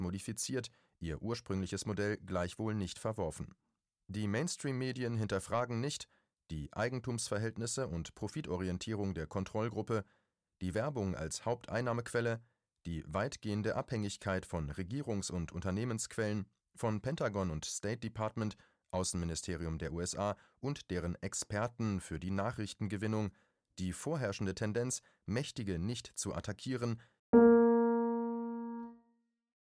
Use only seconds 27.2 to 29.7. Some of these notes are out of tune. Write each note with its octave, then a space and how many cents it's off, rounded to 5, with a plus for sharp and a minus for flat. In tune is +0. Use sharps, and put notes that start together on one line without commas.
A#3 +0 A#4 +0